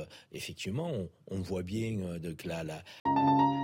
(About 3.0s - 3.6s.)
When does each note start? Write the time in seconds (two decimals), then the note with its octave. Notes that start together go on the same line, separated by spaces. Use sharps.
3.05 C#2 A#5
3.16 A5
3.22 C#3
3.27 A5
3.39 A#5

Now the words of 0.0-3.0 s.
effectivement, on, voit bien la,